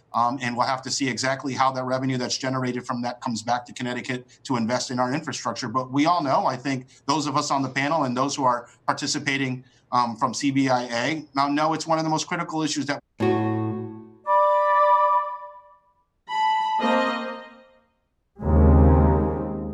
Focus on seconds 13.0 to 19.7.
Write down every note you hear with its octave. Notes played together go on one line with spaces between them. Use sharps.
A2 F#4
D5 B5 D6
A5 B5
A#3 C4 D#5
D#2 C#3 G#3 C4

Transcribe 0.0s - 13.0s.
Um, and we'll have to see exactly how that revenue that's generated from that comes back to Connecticut to invest in our infrastructure. But we all know, I think those of us on the panel and those who are participating um, from CBIA now know it's one of the most critical issues that